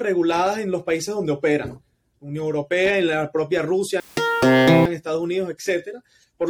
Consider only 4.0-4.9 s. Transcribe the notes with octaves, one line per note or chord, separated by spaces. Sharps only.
A#4
C3
E3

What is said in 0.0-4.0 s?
reguladas en los países donde operan. Unión Europea, en la propia Rusia,